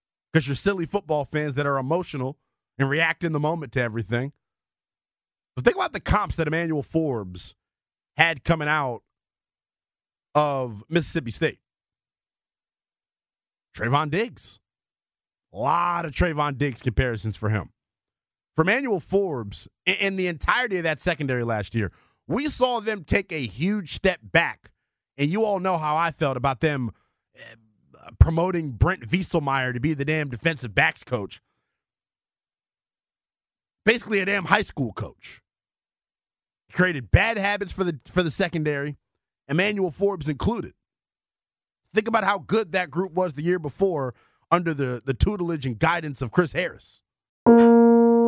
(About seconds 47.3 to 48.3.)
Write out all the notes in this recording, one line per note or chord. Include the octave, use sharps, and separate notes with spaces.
A#3